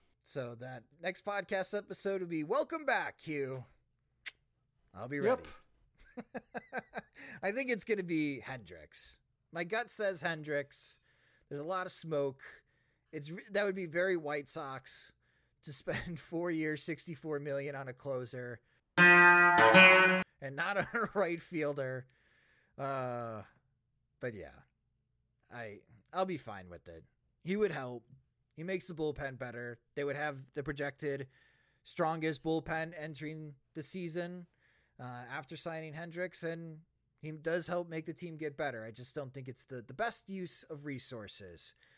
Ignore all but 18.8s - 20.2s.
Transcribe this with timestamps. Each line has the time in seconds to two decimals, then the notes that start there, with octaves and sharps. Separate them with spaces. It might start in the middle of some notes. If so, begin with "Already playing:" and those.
18.98 F3
19.58 A2
19.74 F#3